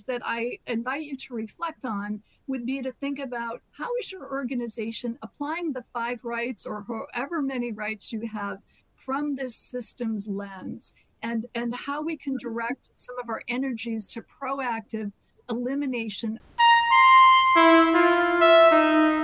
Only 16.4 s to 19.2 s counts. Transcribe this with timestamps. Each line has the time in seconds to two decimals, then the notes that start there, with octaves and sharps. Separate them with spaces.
16.59 A#5
16.91 C6
17.56 E4
17.94 F4
18.40 E5
18.71 D#4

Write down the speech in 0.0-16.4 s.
that I invite you to reflect on would be to think about how is your organization applying the five rights or however many rights you have from this systems lens, and, and how we can direct some of our energies to proactive elimination